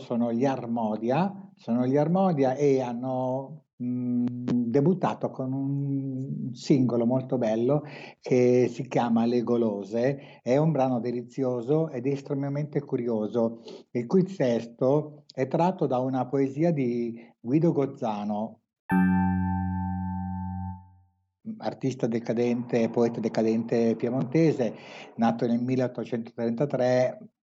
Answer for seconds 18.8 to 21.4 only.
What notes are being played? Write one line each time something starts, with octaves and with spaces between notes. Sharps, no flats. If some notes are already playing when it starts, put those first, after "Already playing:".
F#2 G5 A5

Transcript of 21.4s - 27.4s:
artista decadente, poeta decadente piemontese, nato nel 1833,